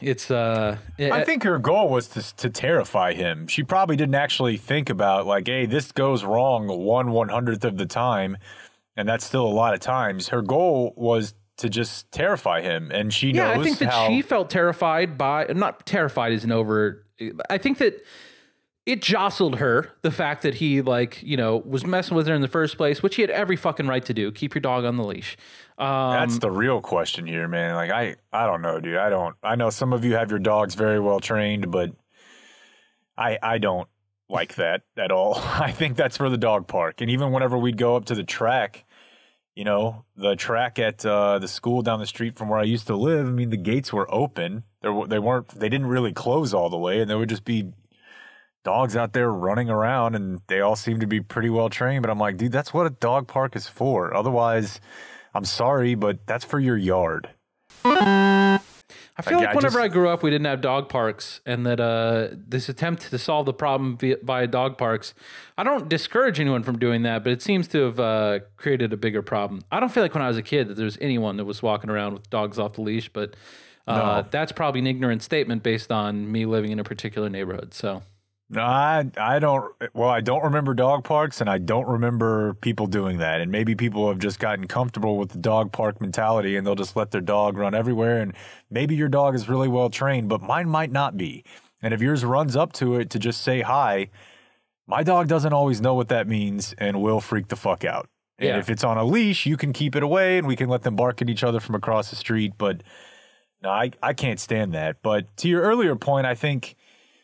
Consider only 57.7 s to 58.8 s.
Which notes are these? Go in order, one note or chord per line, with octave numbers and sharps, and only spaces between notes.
B3
D4
F#4
G#3
G3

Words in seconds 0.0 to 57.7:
It's, uh, I think her goal was to to terrify him. She probably didn't actually think about like, hey, this goes wrong one one hundredth of the time, and that's still a lot of times. Her goal was to just terrify him, and she yeah, knows I think that how. she felt terrified by not terrified isn't over. I think that it jostled her the fact that he like you know was messing with her in the first place, which he had every fucking right to do. Keep your dog on the leash. Um, that's the real question here, man. Like I, I don't know, dude. I don't. I know some of you have your dogs very well trained, but I, I don't like that at all. I think that's for the dog park. And even whenever we'd go up to the track, you know, the track at uh, the school down the street from where I used to live. I mean, the gates were open. There, they weren't. They didn't really close all the way, and there would just be dogs out there running around, and they all seemed to be pretty well trained. But I'm like, dude, that's what a dog park is for. Otherwise, I'm sorry, but that's for your yard.